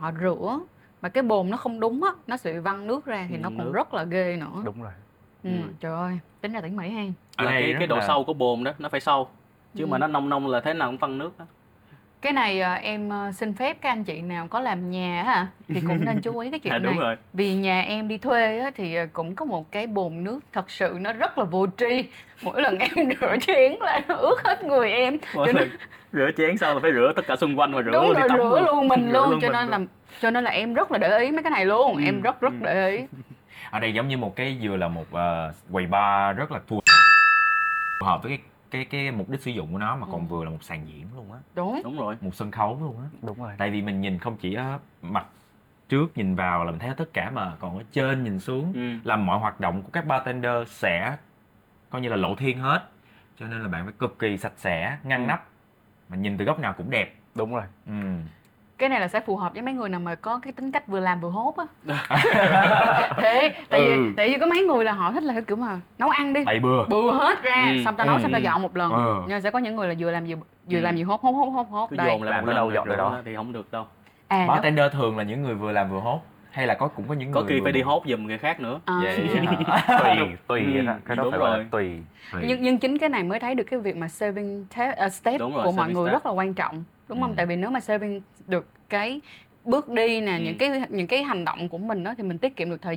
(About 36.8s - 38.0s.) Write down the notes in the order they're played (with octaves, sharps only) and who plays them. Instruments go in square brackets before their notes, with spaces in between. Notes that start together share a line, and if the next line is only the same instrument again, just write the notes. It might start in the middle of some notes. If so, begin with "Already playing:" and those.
[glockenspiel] E6 G#6 A6 E7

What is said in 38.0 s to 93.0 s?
hợp với cái cái cái mục đích sử dụng của nó mà còn Ừ. vừa là một sàn diễn luôn á đúng đúng rồi một sân khấu luôn á đúng rồi tại vì mình nhìn không chỉ ở mặt trước nhìn vào là mình thấy tất cả mà còn ở trên nhìn xuống ừ. là mọi hoạt động của các bartender sẽ coi như là lộ thiên hết cho nên là bạn phải cực kỳ sạch sẽ ngăn Ừ. nắp mà nhìn từ góc nào cũng đẹp đúng rồi ừ. Cái này là sẽ phù hợp với mấy người nào mà có cái tính cách vừa làm vừa hốt á thế tại vì Ừ. tại vì có mấy người là họ thích là cái kiểu mà nấu ăn đi bày bừa bừa hết ra Ừ. xong ta nấu Ừ. xong ta dọn một lần Ừ. nhưng sẽ có những người là vừa làm vừa vừa Ừ. làm vừa hốt hốt hốt hốt hốt cứ đây dồn Làm một lần đâu dọn rồi đó. thì không được đâu à đó. bartender thường là những người vừa làm vừa hốt hay là có cũng có những có người khi phải đi hốt giùm người khác nữa À. Vậy tùy tùy Ừ, đó. cái đó đúng phải gọi là rồi. tùy Tùy. nhưng nhưng chính cái này mới thấy được cái việc mà saving te- uh, step Đúng rồi, của mọi người step. rất là quan trọng đúng không Ừ. tại vì nếu mà saving được cái bước đi nè Ừ. những cái những cái hành động của mình đó thì mình tiết kiệm được thời